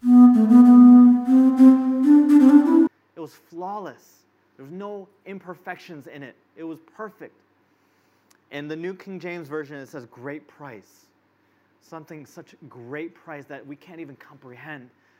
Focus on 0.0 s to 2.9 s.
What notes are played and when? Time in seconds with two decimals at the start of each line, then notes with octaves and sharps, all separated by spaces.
0.03 B3
0.34 A3
0.49 B3
0.66 B3
1.27 C4
1.57 C4
2.04 D4
2.29 D4
2.40 C4
2.50 D4
2.65 E4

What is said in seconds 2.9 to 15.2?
It was flawless. There was no imperfections in it. It was perfect. And the New King James Version, it says great price something such great price that we can't even comprehend